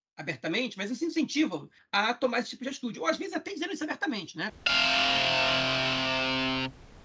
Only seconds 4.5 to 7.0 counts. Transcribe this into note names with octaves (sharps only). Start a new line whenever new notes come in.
C3 F5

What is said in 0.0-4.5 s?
abertamente, mas se incentivam a tomar esse tipo de atitude. Ou às vezes até dizendo isso abertamente, né?